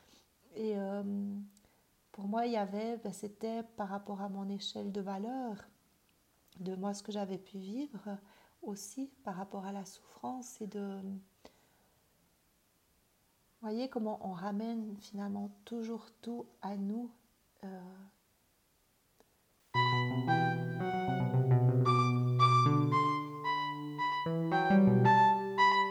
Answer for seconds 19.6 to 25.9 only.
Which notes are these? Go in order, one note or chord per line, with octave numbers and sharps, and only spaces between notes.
B2 B5
B2
C3
E3 G5
F#3 F#5
F#3
C3
B2
C3
B2
C3
C3
B2 D6
D6
D3
C6
B5
B5
E3
F#3 G5
G3
B2
G3 A5
B5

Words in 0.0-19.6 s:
Et euh, pour moi, il y avait, ben, c'était par rapport à mon échelle de valeur, de moi ce que j'avais pu vivre, aussi par rapport à la souffrance et de... Voyez comment on ramène finalement toujours tout à nous. Euh,